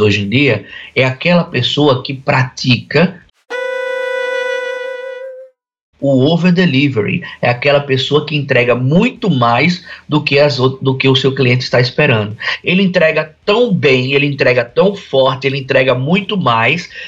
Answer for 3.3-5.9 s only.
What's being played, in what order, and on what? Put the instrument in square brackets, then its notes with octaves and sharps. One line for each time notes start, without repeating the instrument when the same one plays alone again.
[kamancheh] B4 [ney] C5